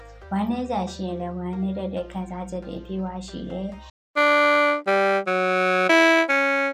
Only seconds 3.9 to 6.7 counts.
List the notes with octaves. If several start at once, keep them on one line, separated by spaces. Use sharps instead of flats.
D4
G3
F#3
E4
C#4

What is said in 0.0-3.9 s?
ဝမ်းနည်းစရာရှိရင်လည်းဝမ်းနည်းတဲ့တဲ့ခံစားချက်တွေအပြည့်အဝရှိတယ်။